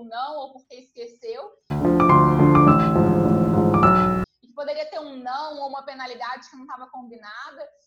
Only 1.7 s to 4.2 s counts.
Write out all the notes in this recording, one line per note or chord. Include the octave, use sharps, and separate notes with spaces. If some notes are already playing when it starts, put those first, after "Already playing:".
Already playing: D2
D3 F3
D6
D2 C6
D3 F3
D6
A1 E6
G#2 F3
A1
G#2 F3
D6
B1 E6